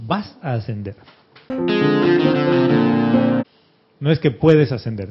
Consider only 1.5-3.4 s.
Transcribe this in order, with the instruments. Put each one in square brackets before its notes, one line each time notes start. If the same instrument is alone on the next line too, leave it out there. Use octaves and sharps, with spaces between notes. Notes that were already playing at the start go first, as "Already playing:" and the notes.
Already playing: [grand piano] C4
F3
[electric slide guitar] G#3
[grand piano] D3
[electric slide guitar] F3 [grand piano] F4
[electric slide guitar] D#3
[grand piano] C4
[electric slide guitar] D3
[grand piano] F3
[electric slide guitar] C3
[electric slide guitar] A#2 [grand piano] D3
[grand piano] F4
C4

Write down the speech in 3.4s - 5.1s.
No es que puedes ascender,